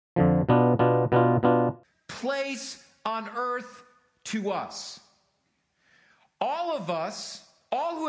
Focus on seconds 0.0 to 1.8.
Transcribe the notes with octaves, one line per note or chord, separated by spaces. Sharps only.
F2 D3 F3
B2 B3 D4 F4
B2 B3 D4 F4
B2 B3 D4 F4
B2 B3 D4 F4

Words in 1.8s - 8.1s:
place on earth to us. All of us, all who